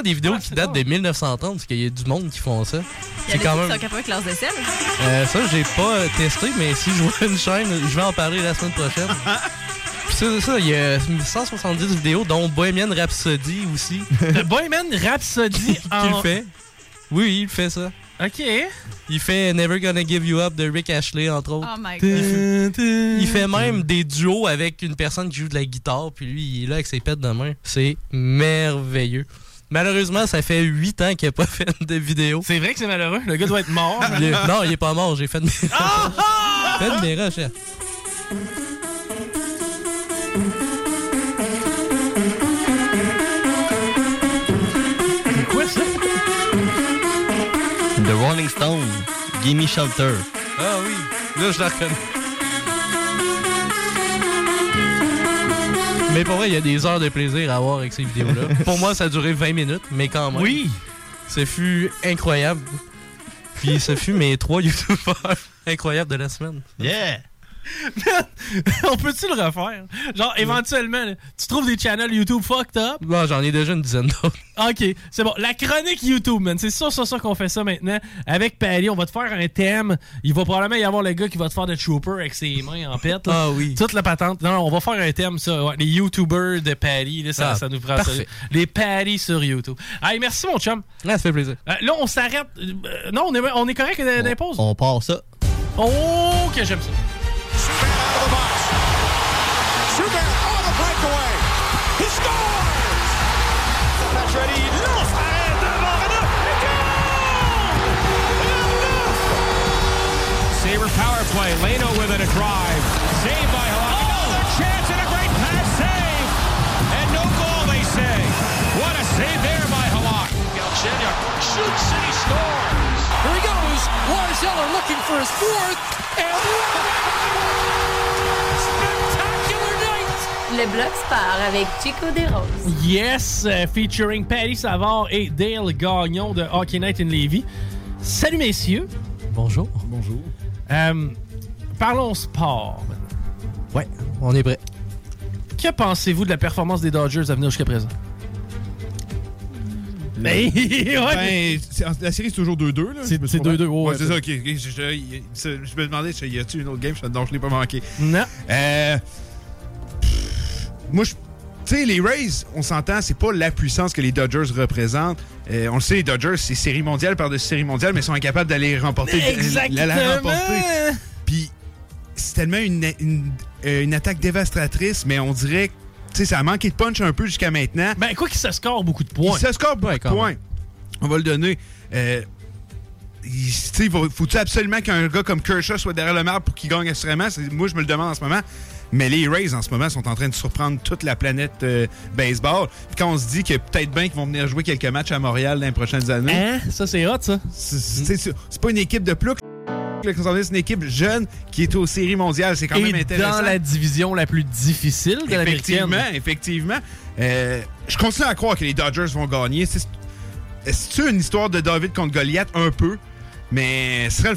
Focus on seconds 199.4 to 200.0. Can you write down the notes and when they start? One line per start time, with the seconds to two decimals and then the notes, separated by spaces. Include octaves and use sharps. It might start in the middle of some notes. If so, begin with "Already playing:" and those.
Already playing: D3 A3 E4
199.67 B2 F#3 B3 D4 A4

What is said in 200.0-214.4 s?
c'est une équipe jeune qui est aux séries mondiales. C'est quand Et même intéressant. dans la division la plus difficile de l'américaine. Effectivement, effectivement. Euh, je continue à croire que les Dodgers vont gagner. C'est une histoire de David contre Goliath un peu, mais ce serait le